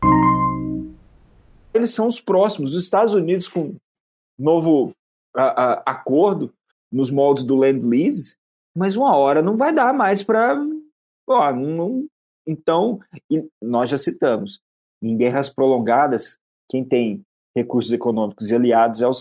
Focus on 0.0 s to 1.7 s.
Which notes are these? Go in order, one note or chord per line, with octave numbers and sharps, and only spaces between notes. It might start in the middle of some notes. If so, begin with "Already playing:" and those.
C2 C3 F#3 C4 D#4 C6
A#5
C6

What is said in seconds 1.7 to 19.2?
eles são os próximos. Os Estados Unidos, com novo a, a, acordo nos moldes do Land Lease, mas uma hora não vai dar mais para. Então, nós já citamos, em guerras prolongadas, quem tem recursos econômicos e aliados é os